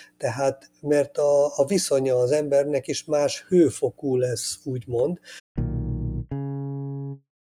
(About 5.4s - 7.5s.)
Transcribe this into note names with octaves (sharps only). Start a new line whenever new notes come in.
B1 A#2 D#3
C#3